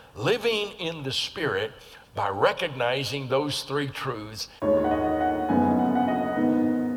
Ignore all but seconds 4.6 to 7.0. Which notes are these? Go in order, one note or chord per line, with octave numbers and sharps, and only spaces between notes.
D#2 D#3 G#3 C#5
F#5
D#5
F#5
F#1 F#2 C#3 B3 D#4 G#5
F#5
F#5
D#5
G#2 D#3 B3